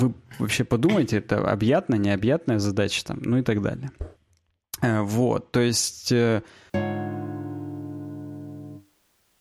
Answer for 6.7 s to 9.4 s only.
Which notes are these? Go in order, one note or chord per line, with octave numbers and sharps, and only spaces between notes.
G#2 D3 F4 C#5 F#5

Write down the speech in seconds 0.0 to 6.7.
вы вообще подумайте, это объятная, необъятная задача там, ну и так далее. Э, вот, то есть э,